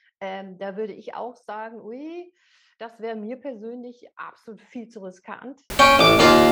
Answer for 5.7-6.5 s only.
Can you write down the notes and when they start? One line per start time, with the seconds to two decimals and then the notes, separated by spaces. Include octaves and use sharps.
5.79 C#4 G5
5.99 A1 D6
6.19 D#2 A#3 F4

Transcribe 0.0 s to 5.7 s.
Ähm, da würde ich auch sagen, ui, das wäre mir persönlich absolut viel zu riskant.